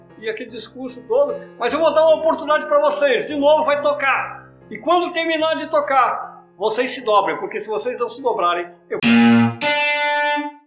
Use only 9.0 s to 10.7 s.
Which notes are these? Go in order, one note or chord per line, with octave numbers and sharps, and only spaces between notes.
A#2
D4